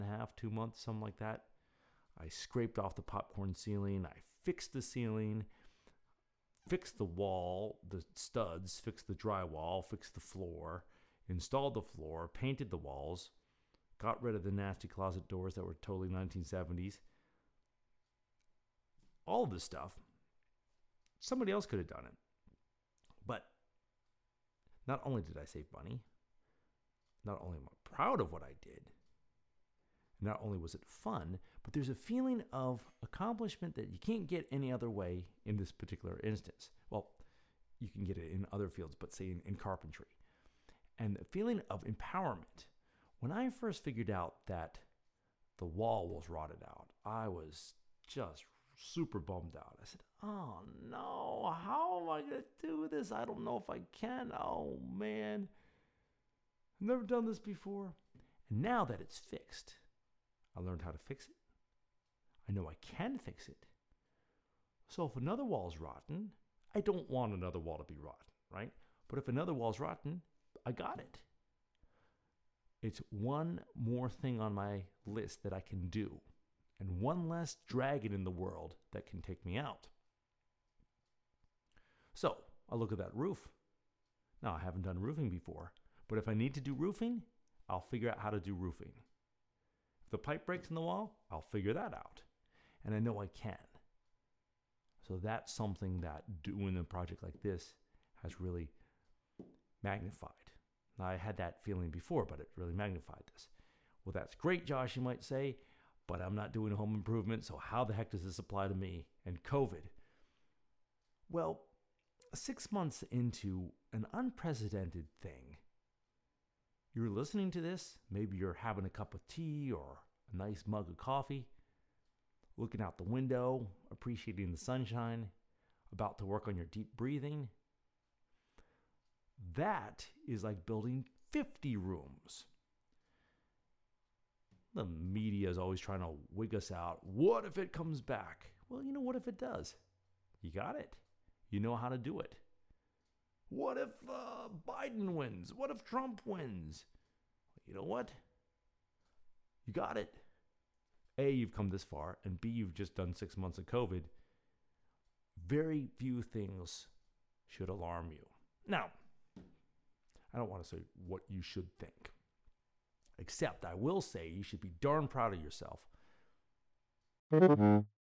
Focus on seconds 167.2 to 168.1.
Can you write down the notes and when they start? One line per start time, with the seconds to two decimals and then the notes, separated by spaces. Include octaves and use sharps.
167.32 D#3
167.40 F#3
167.48 D3
167.55 G#2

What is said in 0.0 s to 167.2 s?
a half, two months, something like that. I scraped off the popcorn ceiling, I fixed the ceiling, fixed the wall, the studs, fixed the drywall, fixed the floor, installed the floor, painted the walls, got rid of the nasty closet doors that were totally 1970s. All of this stuff, somebody else could have done it. But not only did I save money, not only am I proud of what I did, not only was it fun, but there's a feeling of accomplishment that you can't get any other way in this particular instance. Well, you can get it in other fields, but say in, in carpentry. And the feeling of empowerment. When I first figured out that the wall was rotted out, I was just super bummed out. I said, Oh no, how am I going to do this? I don't know if I can. Oh man. I've never done this before. And now that it's fixed, I learned how to fix it. I know I can fix it. So if another wall's rotten, I don't want another wall to be rotten, right? But if another wall's rotten, I got it. It's one more thing on my list that I can do and one less dragon in the world that can take me out. So I look at that roof. Now, I haven't done roofing before, but if I need to do roofing, I'll figure out how to do roofing. The pipe breaks in the wall, I'll figure that out. And I know I can. So that's something that doing a project like this has really magnified. Now, I had that feeling before, but it really magnified this. Well, that's great, Josh, you might say but I'm not doing home improvement, so how the heck does this apply to me and COVID? Well, six months into an unprecedented thing. You're listening to this, maybe you're having a cup of tea or a nice mug of coffee, looking out the window, appreciating the sunshine, about to work on your deep breathing. That is like building 50 rooms. The media is always trying to wig us out. What if it comes back? Well, you know, what if it does? You got it. You know how to do it. What if uh, Biden wins? What if Trump wins? You know what? You got it. A, you've come this far, and B, you've just done six months of COVID. Very few things should alarm you. Now, I don't want to say what you should think, except I will say you should be darn proud of yourself.